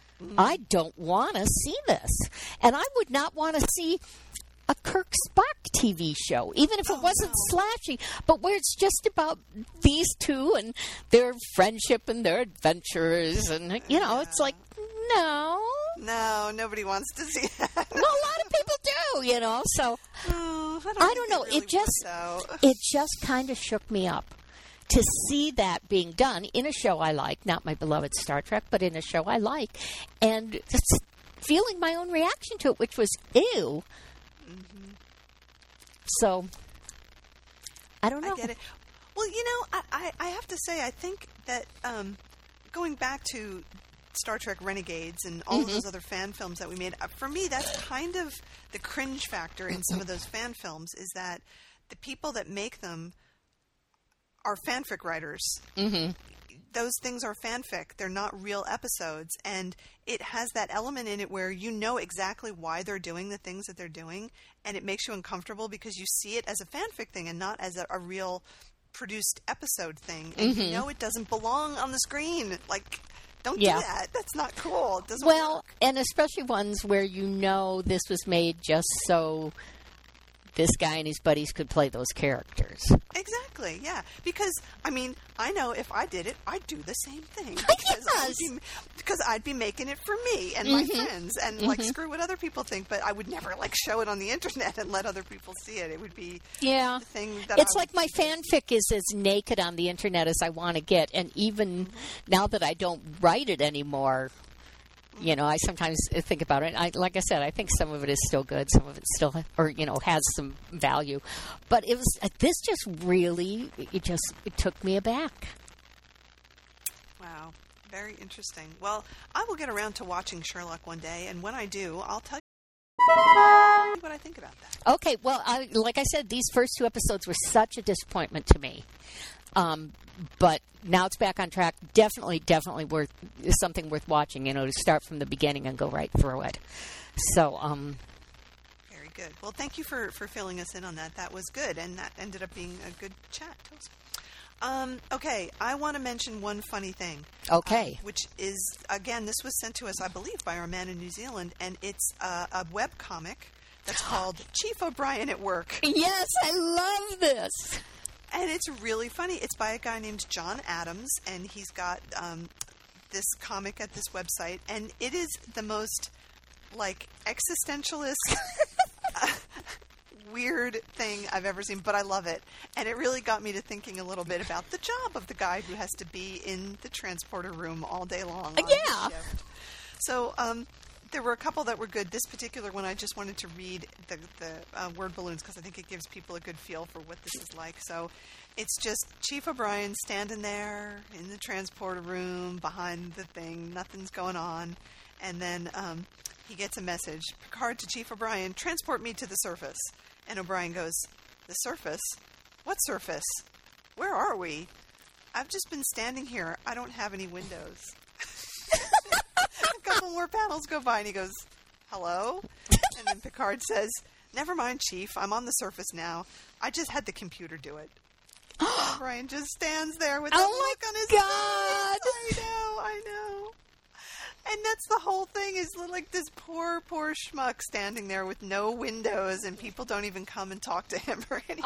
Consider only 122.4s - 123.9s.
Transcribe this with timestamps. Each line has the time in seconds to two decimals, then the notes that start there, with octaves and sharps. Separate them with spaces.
122.99 B5
123.08 E5
123.17 C6
123.27 B5
123.36 G#4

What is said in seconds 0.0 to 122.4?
I don't want to see this. And I would not want to see a Kirk Spock TV show, even if it oh, wasn't slashy, but where it's just about these two and their friendship and their adventures. And, you know, it's like, no. No, nobody wants to see that. Well, a lot of people do, you know, so. Oh, I don't, I don't know. really it just it just kind of shook me up to see that being done in a show I like, not my beloved Star Trek, but in a show I like, and just feeling my own reaction to it, which was ew. So I don't know. I get it. Well, you know, I, I, I have to say, I think that um, going back to Star Trek Renegades and all of those other fan films that we made, uh, for me, that's kind of the cringe factor in some of those fan films is that the people that make them are fanfic writers. Mm-hmm. Those things are fanfic. They're not real episodes. And it has that element in it where you know exactly why they're doing the things that they're doing. And it makes you uncomfortable because you see it as a fanfic thing and not as a, a real produced episode thing. And you mm-hmm. know it doesn't belong on the screen. Like, don't Yeah. do that. That's not cool. It doesn't Well, work. and especially ones where you know this was made just so this guy and his buddies could play those characters. Exactly, yeah. Because I mean, I know if I did it, I'd do the same thing. Because, I would be, because I'd be making it for me and my mm-hmm. friends, and like mm-hmm. screw what other people think. But I would never like show it on the internet and let other people see it. It would be Yeah. the thing that It's I like my fanfic is as naked on the internet as I want to get. And even mm-hmm. now that I don't write it anymore, you know, I sometimes think about it. I, like I said, I think some of it is still good, some of it still, or you know, has some value. But it was uh, this just really, it just it took me aback. Wow. Very interesting. Well, I will get around to watching Sherlock one day, and when I do, I'll tell